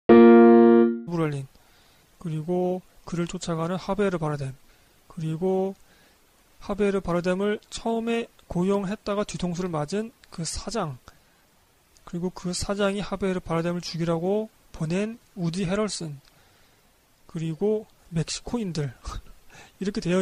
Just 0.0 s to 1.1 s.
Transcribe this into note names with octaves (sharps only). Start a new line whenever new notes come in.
A#3 F4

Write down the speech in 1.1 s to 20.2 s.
브롤린 그리고 그를 쫓아가는 하베르 바라뎀 그리고 하베르 바르뎀을 처음에 고용했다가 뒤통수를 맞은 그 사장 그리고 그 사장이 하베르 바르뎀을 죽이라고 보낸 우디 헤럴슨 그리고 멕시코인들 이렇게 되어